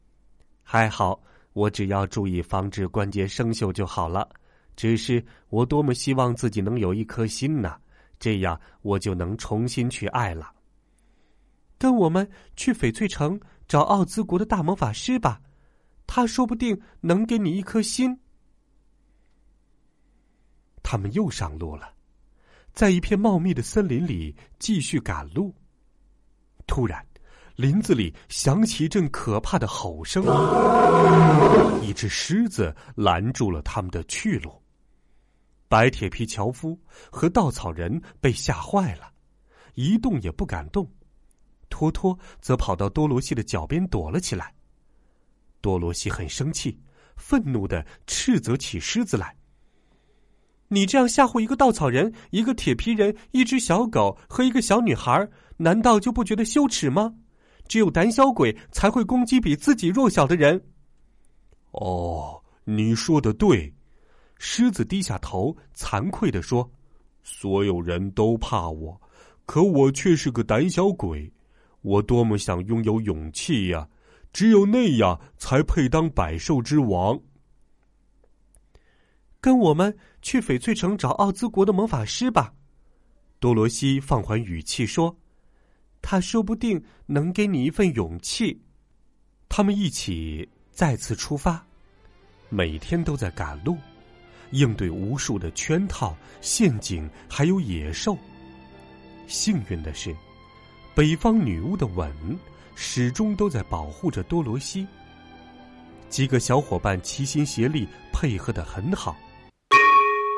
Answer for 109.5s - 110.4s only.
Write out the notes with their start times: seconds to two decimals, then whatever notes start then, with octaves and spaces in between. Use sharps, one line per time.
109.71 G#4 C#6 A#6 D7 D#7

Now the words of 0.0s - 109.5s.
：“还好，我只要注意防止关节生锈就好了。只是我多么希望自己能有一颗心呐，这样我就能重新去爱了。”跟我们去翡翠城找奥兹国的大魔法师吧，他说不定能给你一颗心。他们又上路了，在一片茂密的森林里继续赶路。突然，林子里响起一阵可怕的吼声，一只狮子拦住了他们的去路。白铁皮樵夫和稻草人被吓坏了，一动也不敢动。托托则跑到多罗西的脚边躲了起来。多罗西很生气，愤怒的斥责起狮子来：“你这样吓唬一个稻草人、一个铁皮人、一只小狗和一个小女孩！”难道就不觉得羞耻吗？只有胆小鬼才会攻击比自己弱小的人。哦，你说的对，狮子低下头，惭愧的说：“所有人都怕我，可我却是个胆小鬼。我多么想拥有勇气呀！只有那样才配当百兽之王。”跟我们去翡翠城找奥兹国的魔法师吧，多罗西放缓语气说。他说不定能给你一份勇气。他们一起再次出发，每天都在赶路，应对无数的圈套、陷阱，还有野兽。幸运的是，北方女巫的吻始终都在保护着多罗西。几个小伙伴齐心协力，配合的很好。